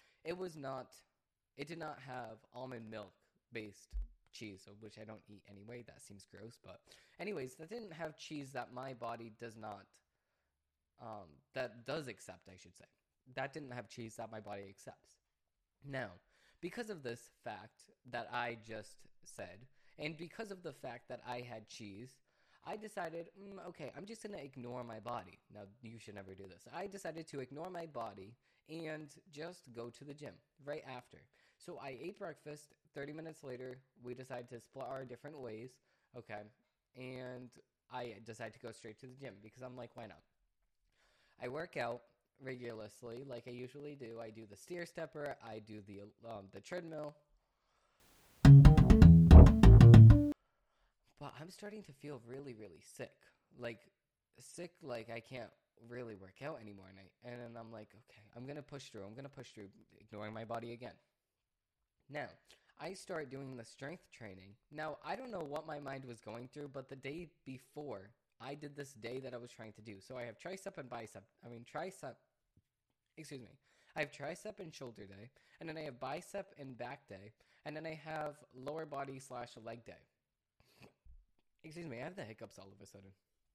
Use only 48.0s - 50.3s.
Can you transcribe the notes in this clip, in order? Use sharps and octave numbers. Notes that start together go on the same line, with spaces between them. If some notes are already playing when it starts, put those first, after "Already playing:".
C#3
D#3
B1
A3
E2
D1
A3
A1
A#2
A2
D4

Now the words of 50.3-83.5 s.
But I'm starting to feel really really sick. Like sick like I can't really work out anymore and, I, and I'm like, okay, I'm going to push through. I'm going to push through ignoring my body again. Now, I start doing the strength training. Now, I don't know what my mind was going through, but the day before, I did this day that I was trying to do. So I have tricep and bicep. I mean, tricep, excuse me. I have tricep and shoulder day, and then I have bicep and back day, and then I have lower body slash leg day. Excuse me, I have the hiccups all of a sudden.